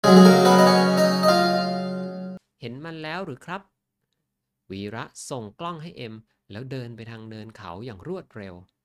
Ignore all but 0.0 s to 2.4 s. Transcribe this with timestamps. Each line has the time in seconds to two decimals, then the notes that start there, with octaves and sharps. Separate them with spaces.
0.04 C#3 F#3 G#3 G#4
0.16 G#4
0.25 A#3 A#4
0.45 B3 B4
0.59 D#5
0.66 C#4 C#5
0.97 D#4 D#5
1.23 D#5
1.28 F4 F5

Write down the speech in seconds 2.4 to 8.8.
เห็นมันแล้วหรือครับวีระส่งกล้องให้เอ็มแล้วเดินไปทางเนินเขาอย่างรวดเร็ว